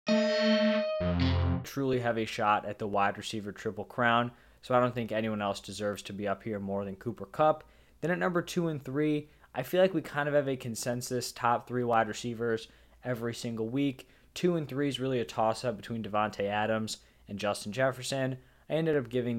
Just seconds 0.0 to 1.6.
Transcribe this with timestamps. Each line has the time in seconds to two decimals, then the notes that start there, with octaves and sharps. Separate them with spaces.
0.08 A3 D#5
1.00 F2
1.21 C3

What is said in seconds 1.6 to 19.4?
truly have a shot at the wide receiver triple crown. So I don't think anyone else deserves to be up here more than Cooper Kupp. Then at number two and three, I feel like we kind of have a consensus top three wide receivers every single week. Two and three is really a toss up between Davante Adams and Justin Jefferson. I ended up giving